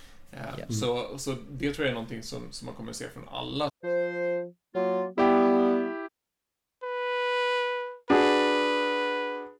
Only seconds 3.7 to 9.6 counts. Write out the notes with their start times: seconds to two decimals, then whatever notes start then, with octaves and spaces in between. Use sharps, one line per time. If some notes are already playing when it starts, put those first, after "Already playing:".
3.84 F3 C5
4.75 F#3 A#3 F4
5.18 G3 B3 E4 G4 G5
6.83 B4
8.10 D4 F#4 G#4 B4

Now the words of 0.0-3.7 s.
Mm. Så, så det tror jag är någonting som, som man kommer att se från alla